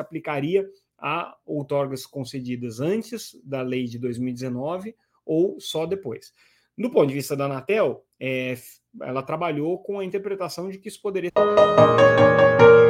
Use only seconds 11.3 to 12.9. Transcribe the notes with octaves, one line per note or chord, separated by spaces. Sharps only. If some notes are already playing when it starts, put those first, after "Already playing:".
G#3 D#5
D#5
A#2 D#5
C#5
A#2 C#5
C#5
A#2 A#4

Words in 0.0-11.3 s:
aplicaria a outorgas concedidas antes da lei de 2019 ou só depois. Do ponto de vista da Anatel, é, ela trabalhou com a interpretação de que isso poderia